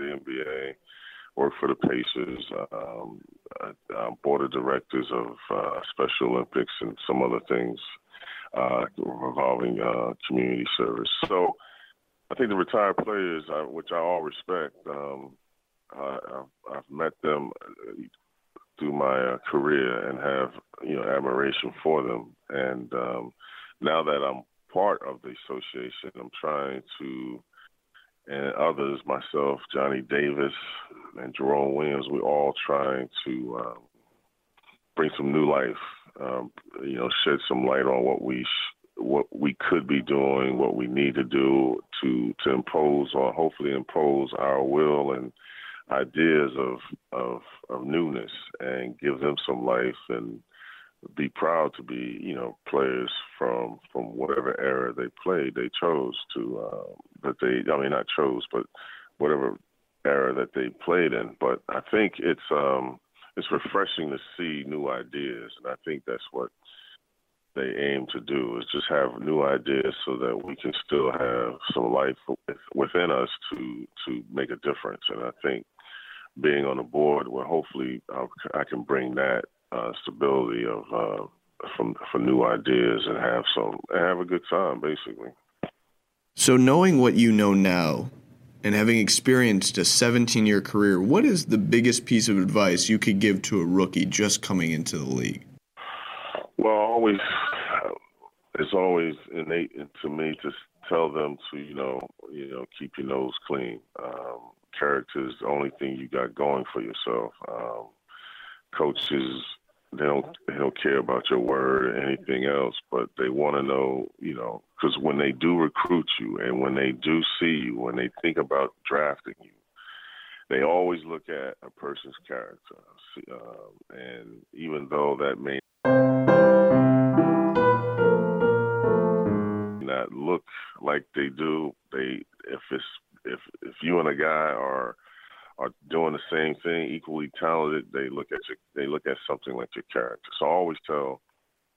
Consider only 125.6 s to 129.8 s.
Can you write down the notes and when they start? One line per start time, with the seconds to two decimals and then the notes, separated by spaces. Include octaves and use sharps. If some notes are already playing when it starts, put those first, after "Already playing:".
125.85 C3 C5
126.27 E3 G3 C5
126.70 C3
127.13 E3 G3
127.55 A#2 B4
127.98 F3 A3 A#4
128.40 A#2 A#4
128.83 F3 A3
129.26 G#2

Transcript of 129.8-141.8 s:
not look like they do, they if it's if if you and a guy are are doing the same thing, equally talented, they look at your, they look at something like your character. So I always tell